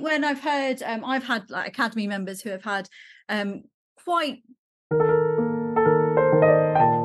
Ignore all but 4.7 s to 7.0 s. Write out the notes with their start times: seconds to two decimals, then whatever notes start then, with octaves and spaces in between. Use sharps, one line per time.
4.91 D#3 A#4
5.00 A4
5.09 A#4
5.38 A#3
5.76 A4
5.85 D#3 A#4
6.17 C5
6.32 D#3
6.42 D#5
6.48 D5
6.75 G5
6.79 A#2 A5